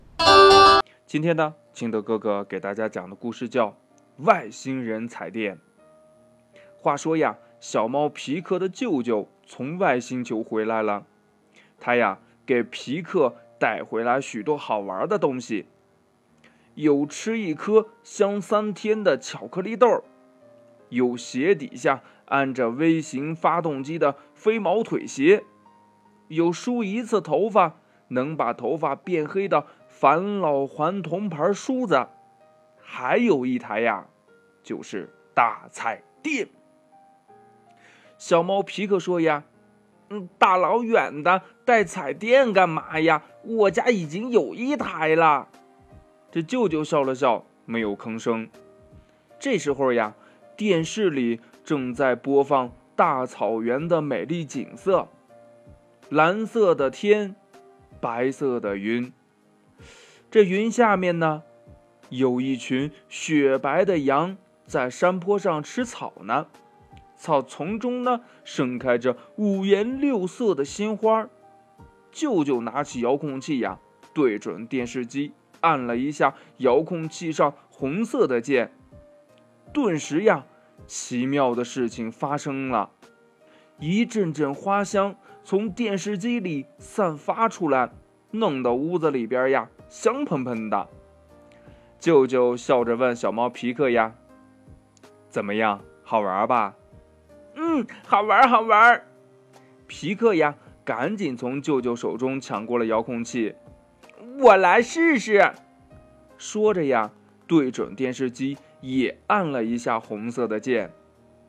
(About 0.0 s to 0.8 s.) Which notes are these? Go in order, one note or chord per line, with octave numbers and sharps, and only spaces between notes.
E4
D4 G4
D4 G4
E4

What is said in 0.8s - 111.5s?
今天呢，金德哥哥给大家讲的故事叫《外星人彩电》。话说呀，小猫皮克的舅舅从外星球回来了，他呀给皮克带回来许多好玩的东西，有吃一颗香三天的巧克力豆，有鞋底下按着微型发动机的飞毛腿鞋。有梳一次头发能把头发变黑的返老还童牌梳子，还有一台呀，就是大彩电。小猫皮克说呀：“嗯，大老远的带彩电干嘛呀？我家已经有一台了。”这舅舅笑了笑，没有吭声。这时候呀，电视里正在播放大草原的美丽景色。蓝色的天，白色的云。这云下面呢，有一群雪白的羊在山坡上吃草呢。草丛中呢，盛开着五颜六色的鲜花。舅舅拿起遥控器呀，对准电视机，按了一下遥控器上红色的键。顿时呀，奇妙的事情发生了，一阵阵花香。从电视机里散发出来，弄得屋子里边呀香喷喷的。舅舅笑着问小猫皮克呀：“怎么样，好玩吧？”“嗯，好玩，好玩。”皮克呀，赶紧从舅舅手中抢过了遥控器，“我来试试。”说着呀，对准电视机也按了一下红色的键。